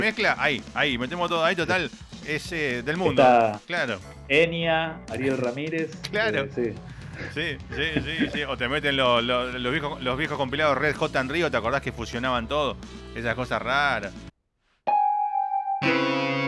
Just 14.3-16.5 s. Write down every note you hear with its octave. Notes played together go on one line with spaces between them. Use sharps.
G5 G#5
C#3 C4 E4 B4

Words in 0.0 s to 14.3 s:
mezcla, ahí, ahí, metemos todo ahí, total, es eh, del mundo. claro. Enia, Ariel Ramírez. Claro. Eh, sí. Sí, sí, sí, O te meten los, viejos, los viejos compilados Red Hot and Rio, ¿te acordás que fusionaban todo? Esas cosas raras.